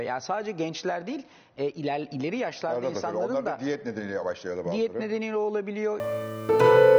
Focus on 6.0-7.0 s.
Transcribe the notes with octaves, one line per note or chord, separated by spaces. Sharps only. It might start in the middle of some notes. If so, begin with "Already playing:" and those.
Already playing: A2 D5
A4
C3 B4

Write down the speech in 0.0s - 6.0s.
Yani sadece gençler değil, e, iler, ileri yaşlarda Arada insanların da da diyet nedeniyle başlıyor bazıları. diyet nedeniyle olabiliyor.